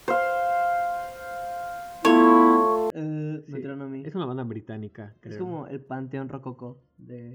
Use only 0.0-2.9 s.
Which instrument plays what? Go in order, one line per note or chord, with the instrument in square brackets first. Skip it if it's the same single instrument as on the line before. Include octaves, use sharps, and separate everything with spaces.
[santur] C5 F5
[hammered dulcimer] A3 F4 [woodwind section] B3 E4 [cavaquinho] C#5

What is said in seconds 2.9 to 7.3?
eh, Sí, Metronomy. Es una banda británica, creo. Es como el panteón rococó de.